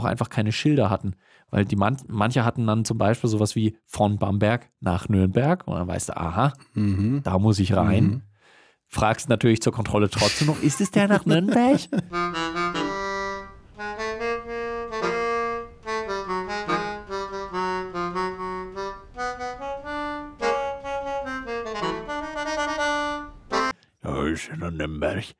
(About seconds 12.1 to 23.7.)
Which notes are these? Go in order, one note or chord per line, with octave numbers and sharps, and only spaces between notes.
F3
E3
F3
D3 E3 G3
G#3
A3
A#3
A#3
A3
F3 G3 A#3
A3
G3
F#3
G#3
D#3 F3 G#3
G3
G3
F#3
F3
F#3
F#3
G3
B3
B3
C#4
D4
G#3 A#3 C#4
C#4
C#4
C4
A#3
A3
G#3
E3 F#3 A3
D4
D#4
D4
D#4
D4
D#4
D4
G3 A3 C4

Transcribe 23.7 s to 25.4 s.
ja, ist ja nach Nürnberg.